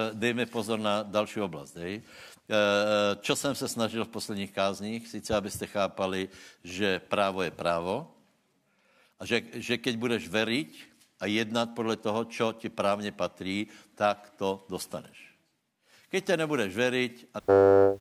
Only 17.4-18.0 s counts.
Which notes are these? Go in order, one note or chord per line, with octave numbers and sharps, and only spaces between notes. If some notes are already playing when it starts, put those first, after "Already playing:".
G2